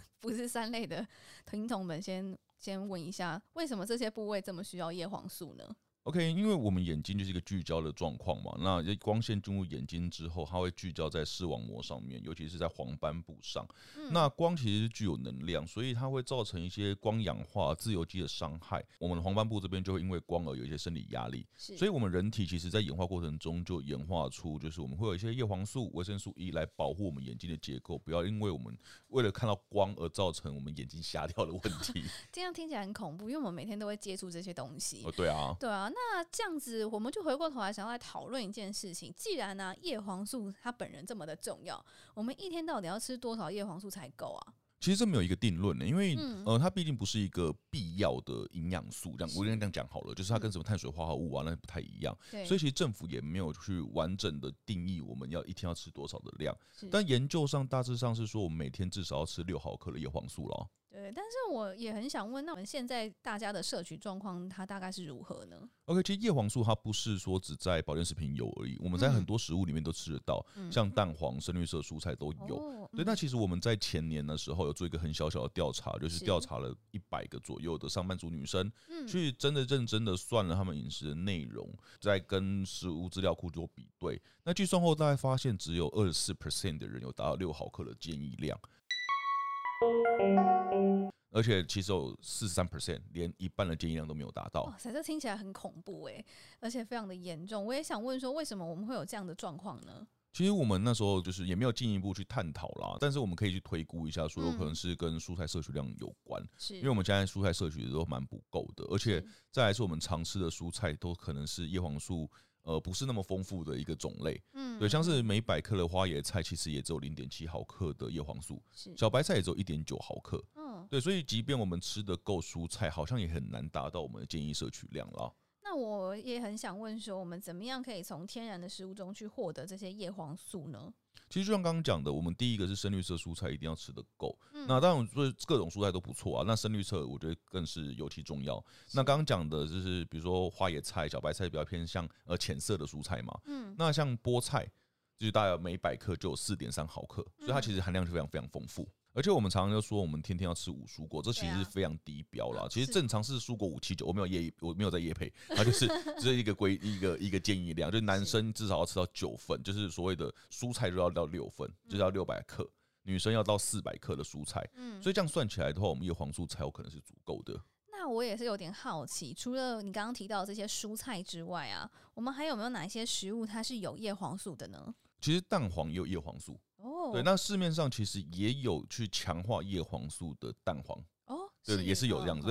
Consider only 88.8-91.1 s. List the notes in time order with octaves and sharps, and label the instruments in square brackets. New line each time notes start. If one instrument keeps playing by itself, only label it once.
[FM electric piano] B6
C#6
B5
A#3
F5
G3
F#4
G3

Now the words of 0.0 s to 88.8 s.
不是三类的 听众们先先问一下，为什么这些部位这么需要叶黄素呢？OK，因为我们眼睛就是一个聚焦的状况嘛，那光线进入眼睛之后，它会聚焦在视网膜上面，尤其是在黄斑部上。嗯、那光其实是具有能量，所以它会造成一些光氧化、自由基的伤害。我们的黄斑部这边就会因为光而有一些生理压力。所以我们人体其实在演化过程中就演化出，就是我们会有一些叶黄素、维生素 E 来保护我们眼睛的结构，不要因为我们 为了看到光而造成我们眼睛瞎掉的问题。这样听起来很恐怖，因为我们每天都会接触这些东西。哦，对啊，对啊。那这样子，我们就回过头来想要来讨论一件事情。既然呢、啊，叶黄素它本人这么的重要，我们一天到底要吃多少叶黄素才够啊？其实这没有一个定论的，因为、嗯、呃，它毕竟不是一个必要的营养素。这样，我跟你这样讲好了，就是它跟什么碳水化合物啊，那不太一样。所以其实政府也没有去完整的定义我们要一天要吃多少的量。但研究上大致上是说，我们每天至少要吃六毫克的叶黄素了。对，但是我也很想问，那我们现在大家的摄取状况，它大概是如何呢？OK，其实叶黄素它不是说只在保健食品有而已，我们在很多食物里面都吃得到，嗯、像蛋黄、深绿色蔬菜都有。哦、对，那其实我们在前年的时候有做一个很小小的调查，就是调查了一百个左右的上班族女生，是去真的认真的算了他们饮食的内容，在跟食物资料库做比对。那计算后，大概发现只有二十四 percent 的人有达到六毫克的建议量。